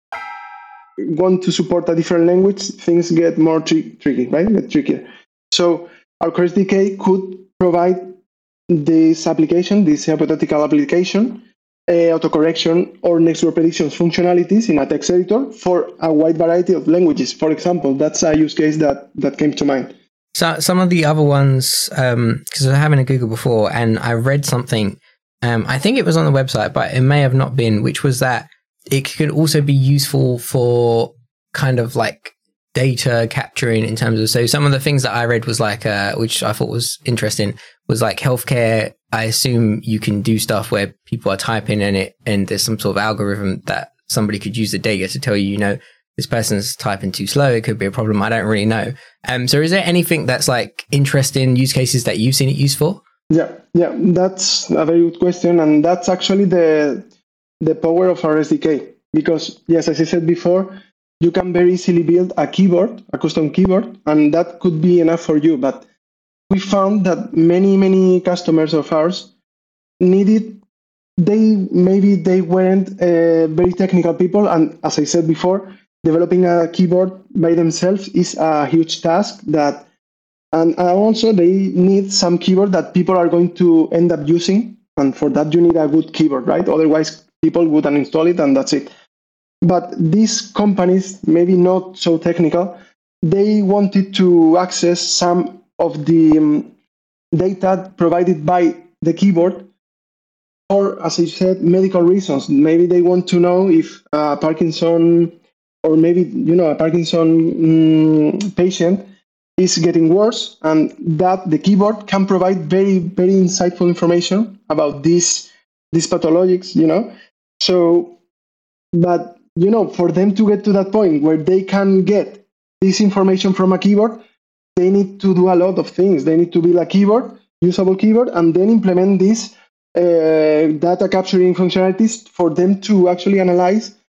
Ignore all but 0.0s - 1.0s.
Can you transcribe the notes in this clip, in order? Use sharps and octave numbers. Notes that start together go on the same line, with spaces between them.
G5 G#5 A#5 E6 B6 C7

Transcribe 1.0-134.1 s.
want to support a different language, things get more tri- tricky, right? Get trickier. So our SDK could provide this application, this hypothetical application, uh, autocorrection or next word predictions functionalities in a text editor for a wide variety of languages. For example, that's a use case that, that came to mind. So some of the other ones, because um, I was having a Google before and I read something, um, I think it was on the website, but it may have not been, which was that it could also be useful for kind of like data capturing in terms of so some of the things that I read was like uh, which I thought was interesting was like healthcare. I assume you can do stuff where people are typing in it and there's some sort of algorithm that somebody could use the data to tell you, you know, this person's typing too slow. It could be a problem. I don't really know. Um, so is there anything that's like interesting use cases that you've seen it used for? Yeah, yeah, that's a very good question, and that's actually the the power of our SDK. Because, yes, as I said before, you can very easily build a keyboard, a custom keyboard, and that could be enough for you. But we found that many, many customers of ours needed, they maybe they weren't uh, very technical people. And as I said before, developing a keyboard by themselves is a huge task that and also they need some keyboard that people are going to end up using and for that you need a good keyboard right otherwise people would uninstall it and that's it. But these companies, maybe not so technical, they wanted to access some of the um, data provided by the keyboard or, as I said, medical reasons. Maybe they want to know if a Parkinson or maybe you know a Parkinson um, patient is getting worse, and that the keyboard can provide very very insightful information about these these pathologics. You know, so, but you know, for them to get to that point where they can get this information from a keyboard, they need to do a lot of things. They need to build a keyboard, usable keyboard, and then implement these uh, data capturing functionalities for them to actually analyze